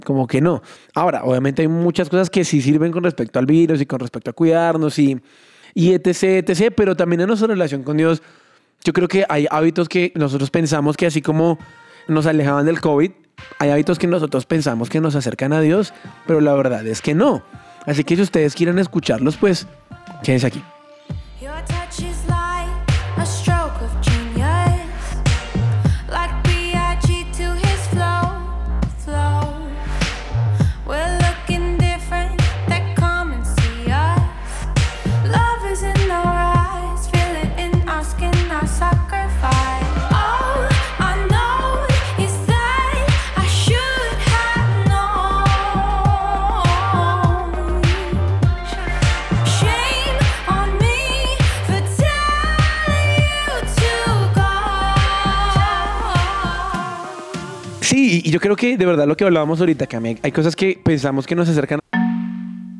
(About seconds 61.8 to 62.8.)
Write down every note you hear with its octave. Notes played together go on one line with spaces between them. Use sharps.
F#3 A#3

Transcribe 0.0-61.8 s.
como que no. Ahora, obviamente hay muchas cosas que sí sirven con respecto al virus y con respecto a cuidarnos y, y etc, etc, pero también en nuestra relación con Dios, yo creo que hay hábitos que nosotros pensamos que así como nos alejaban del COVID, hay hábitos que nosotros pensamos que nos acercan a Dios, pero la verdad es que no. Así que si ustedes quieren escucharlos, pues quédense aquí. Yo creo que de verdad lo que hablábamos ahorita, que hay cosas que pensamos que nos acercan